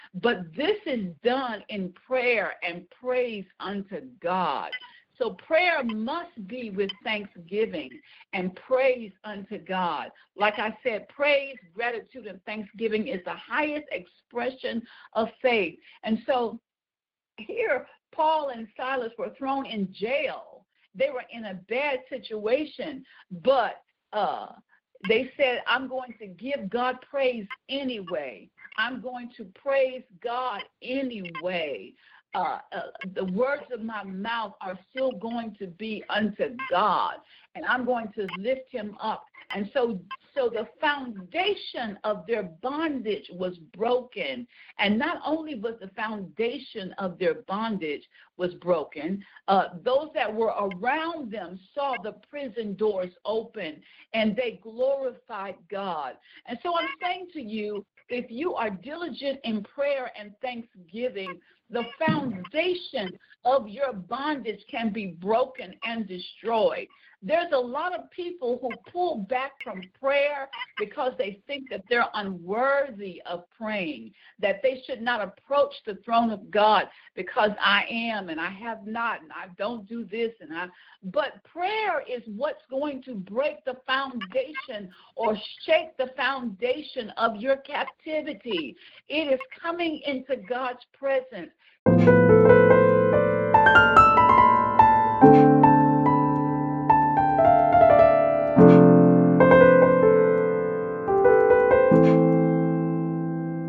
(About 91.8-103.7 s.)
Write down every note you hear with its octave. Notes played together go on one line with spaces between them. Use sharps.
A2 F3 B3 C5
B4
A4
C5
B4
C5
D5
A5
G6
F6
E6
B5
C6
B5
A5
D3 A3 C4 G5
A5
B5
A5
G5
E5
F5
F5
E5
D5
E5
C3 F3 A3 D4
C5
C5
B4
C5
A4
G4
B4
A4
B4
C5
E3 A3 C4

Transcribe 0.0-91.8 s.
But this is done in prayer and praise unto God. So prayer must be with thanksgiving and praise unto God. Like I said, praise, gratitude, and thanksgiving is the highest expression of faith. And so here, Paul and Silas were thrown in jail. They were in a bad situation, but uh, they said, I'm going to give God praise anyway. I'm going to praise God anyway. Uh, uh, the words of my mouth are still going to be unto God, and I'm going to lift him up. And so, so the foundation of their bondage was broken, and not only was the foundation of their bondage was broken, uh, those that were around them saw the prison doors open, and they glorified God. And so, I'm saying to you, if you are diligent in prayer and thanksgiving, the foundation of your bondage can be broken and destroyed. There's a lot of people who pull back from prayer because they think that they're unworthy of praying, that they should not approach the throne of God because I am and I have not and I don't do this and I but prayer is what's going to break the foundation or shake the foundation of your captivity. It is coming into God's presence